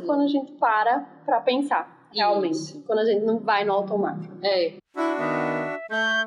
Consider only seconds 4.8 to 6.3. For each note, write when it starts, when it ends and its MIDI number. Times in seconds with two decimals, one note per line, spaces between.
4.96 5.75 62
4.96 5.12 64
4.96 5.75 66
5.18 5.65 51
5.18 5.65 59
5.18 5.86 76
5.90 6.21 57
5.90 6.21 91